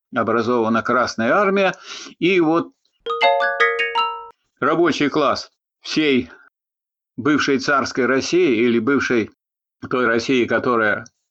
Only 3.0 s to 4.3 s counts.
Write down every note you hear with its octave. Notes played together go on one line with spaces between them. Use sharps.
A#4 D#6
C#5 F5 A5 C7 F#7
D6 F#6 G#6
A#4 D#6 G#6 A#6 B6 C#7
G#6 A#6 C#7 D#7 F7
A#5 B5 E6 F7